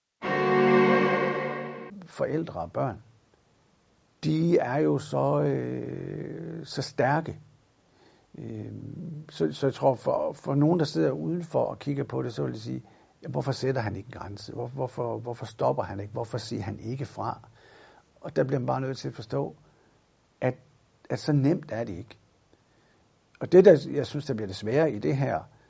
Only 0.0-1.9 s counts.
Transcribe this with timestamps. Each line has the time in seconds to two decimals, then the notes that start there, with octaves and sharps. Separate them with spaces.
0.22 D3 G3 A#3 F#4 C5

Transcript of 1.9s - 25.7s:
forældre og børn. De er jo så, øh, så stærke, Øh, så, så jeg tror, for, for nogen, der sidder udenfor og kigger på det, så vil jeg sige, ja, hvorfor sætter han ikke en grænse? Hvor, hvorfor, hvorfor stopper han ikke? Hvorfor siger han ikke fra? Og der bliver man bare nødt til at forstå, at, at så nemt er det ikke. Og det, der jeg synes, der bliver det svære i det her,